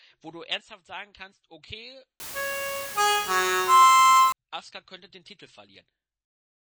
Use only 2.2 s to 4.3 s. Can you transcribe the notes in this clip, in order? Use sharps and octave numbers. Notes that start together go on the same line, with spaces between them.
C#5
G#4 D#6
F#3
C6 E6